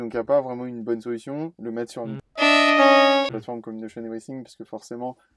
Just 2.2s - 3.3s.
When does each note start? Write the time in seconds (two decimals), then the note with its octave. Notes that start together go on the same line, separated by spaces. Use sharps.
2.38 D4 D#5 E5
2.78 C#4 C#5